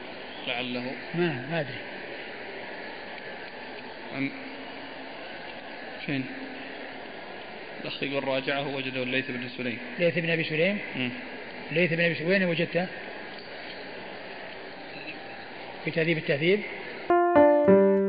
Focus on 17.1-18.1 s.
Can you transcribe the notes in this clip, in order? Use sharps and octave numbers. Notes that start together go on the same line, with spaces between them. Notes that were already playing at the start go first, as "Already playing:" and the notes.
Already playing: F4
D4
G3